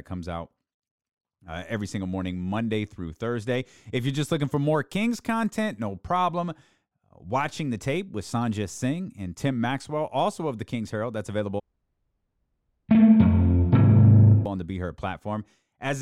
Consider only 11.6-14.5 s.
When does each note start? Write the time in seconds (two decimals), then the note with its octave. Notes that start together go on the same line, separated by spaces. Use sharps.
12.91 A3 A#3
13.20 F2
13.72 G#2 C3 E3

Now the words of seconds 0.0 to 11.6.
comes out uh, every single morning, Monday through Thursday. If you're just looking for more Kings content, no problem. Watching the tape with Sanjay Singh and Tim Maxwell, also of the Kings Herald, that's available